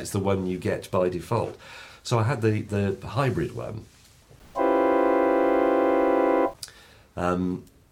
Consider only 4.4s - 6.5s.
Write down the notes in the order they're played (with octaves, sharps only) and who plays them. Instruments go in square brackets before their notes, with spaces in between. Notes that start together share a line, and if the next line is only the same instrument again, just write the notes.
[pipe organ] C#4 E4 F4 G4 B4 C5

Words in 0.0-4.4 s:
it's the one you get by default." So I had the the hybrid one,